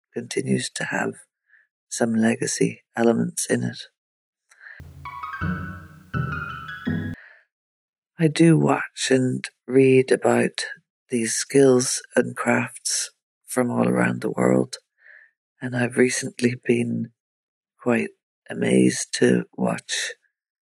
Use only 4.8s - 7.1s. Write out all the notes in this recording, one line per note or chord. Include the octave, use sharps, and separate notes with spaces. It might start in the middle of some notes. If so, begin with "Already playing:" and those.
Already playing: E2 C#3
B5 C#6
C#6 D#6
G6
F#2 D#3 F#3 E6 F#6
E2 C3 D#3 G3 E6 F#6
D#6 F6
E6 F#6
F#6 G#6
G2 E3 G#3 B3 G#6 A#6